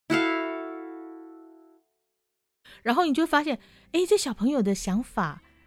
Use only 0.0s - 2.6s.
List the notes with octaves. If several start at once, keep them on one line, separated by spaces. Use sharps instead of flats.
E4 F#4 A4 F5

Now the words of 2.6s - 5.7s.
然后你就发现，哎，这小朋友的想法。